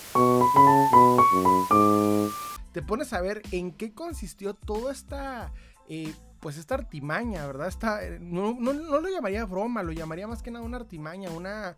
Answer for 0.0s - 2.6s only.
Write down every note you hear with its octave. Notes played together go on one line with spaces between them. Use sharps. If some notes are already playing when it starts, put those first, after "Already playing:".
B2 C#6
B5
C#3 B5
A5
B2 B5
C#6
F#2
B5
G#2 D6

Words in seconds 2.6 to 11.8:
te pones a ver en qué consistió toda esta eh, pues esta artimaña, ¿verdad? Esta, eh, no, no, lo llamaría broma, lo llamaría más que nada una artimaña, un